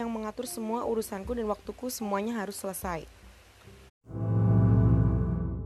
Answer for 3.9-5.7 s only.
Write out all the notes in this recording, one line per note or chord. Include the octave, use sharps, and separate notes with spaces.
B1 F2 A2 C3 E3